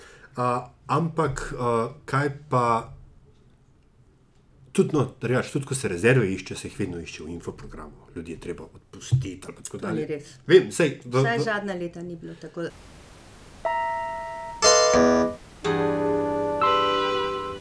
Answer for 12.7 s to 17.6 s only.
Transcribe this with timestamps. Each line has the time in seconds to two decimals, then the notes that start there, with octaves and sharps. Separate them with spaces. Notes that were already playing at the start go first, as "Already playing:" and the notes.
13.65 E5 A#5
14.63 A4 B4 D#5 F5 C6 D6
14.94 E2
15.64 E2 G2 D4 G#4
16.62 G4 B4 C6 E6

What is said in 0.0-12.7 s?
Uh, ampak uh, kaj pa tudi, no, reč, tudi ko se rezerve išče, se jih vedno išče v infoprogramu. Ljudje je treba odpustiti. Vem, sej, v, Vsaj v, zadnja leta ni bilo tako.